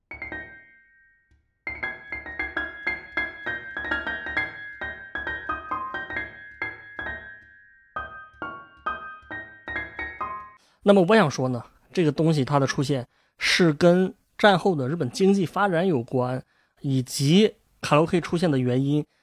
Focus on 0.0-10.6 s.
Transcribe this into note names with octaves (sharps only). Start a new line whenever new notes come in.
C#7
C7
G6 A#6
C7
C#7
G#6 C7
C7
A#6
G#6 C7
F6 G#6
G#6 C7
G#6 C7
G6 A#6
G#6
A#6
F6 G#6
G6 A#6
A#6
G#6 C7
G6 A#6
G#6
G6 A#6
D#6 G6
C6 D#6
G6 A#6
A#6
G#6 C7
G#6 C7
G#6
G6 A#6
D#6 G6
C#6 F6
D#6 G6
G6 A#6
A#6
G#6 C7
A#6 C#7
C6 D#6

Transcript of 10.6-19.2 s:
那么我想说呢，这个东西它的出现是跟战后的日本经济发展有关，以及卡拉 OK 出现的原因，